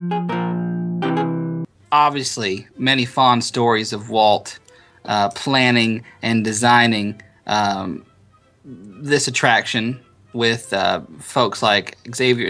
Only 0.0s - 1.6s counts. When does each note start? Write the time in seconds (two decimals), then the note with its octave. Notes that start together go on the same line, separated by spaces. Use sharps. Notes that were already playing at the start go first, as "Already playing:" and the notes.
Already playing: F3
0.11 G#4
0.29 A#2 F3 A#4
1.02 C3 E3 G4
1.17 G#4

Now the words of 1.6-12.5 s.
obviously many fond stories of Walt uh, planning and designing um, this attraction with uh, folks like Xavier.